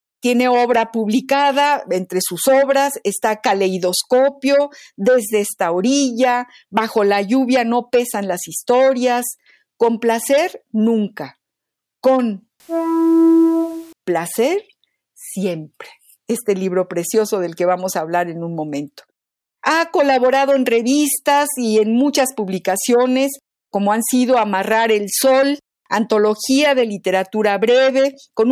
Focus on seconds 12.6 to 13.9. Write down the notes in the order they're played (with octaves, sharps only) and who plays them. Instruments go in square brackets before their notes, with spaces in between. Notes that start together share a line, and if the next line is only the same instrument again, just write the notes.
[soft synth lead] E4